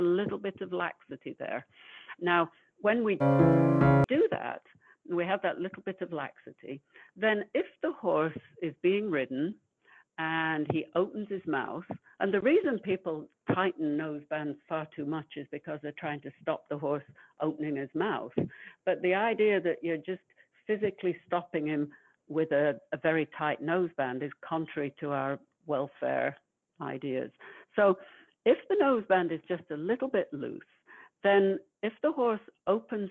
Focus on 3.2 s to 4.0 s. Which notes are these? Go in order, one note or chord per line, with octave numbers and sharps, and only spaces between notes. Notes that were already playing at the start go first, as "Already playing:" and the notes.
Already playing: C#3 C5 D5
E3
C#3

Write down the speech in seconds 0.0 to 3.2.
little bit of laxity there. Now, when we